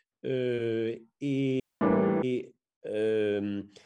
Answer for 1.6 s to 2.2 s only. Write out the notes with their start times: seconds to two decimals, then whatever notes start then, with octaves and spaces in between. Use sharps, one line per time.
1.81 A2 E3 G3 A#3 D4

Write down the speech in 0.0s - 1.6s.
Euh,